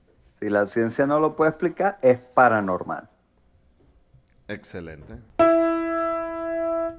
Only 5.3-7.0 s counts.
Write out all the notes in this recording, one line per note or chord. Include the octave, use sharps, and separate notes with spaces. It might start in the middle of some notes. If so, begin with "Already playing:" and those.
E4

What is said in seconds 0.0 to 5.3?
si la ciencia no lo puede explicar, es paranormal. Excelente,